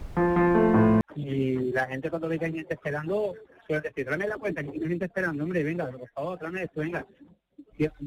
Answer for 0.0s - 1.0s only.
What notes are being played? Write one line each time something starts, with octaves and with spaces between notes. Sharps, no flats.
F3
F3
A3
A2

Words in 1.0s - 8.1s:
y la gente cuando ve que hay gente esperando, suele decir, tráeme la cuenta, que hay gente esperando, hombre, venga, por favor, tráeme esto, venga. Yo-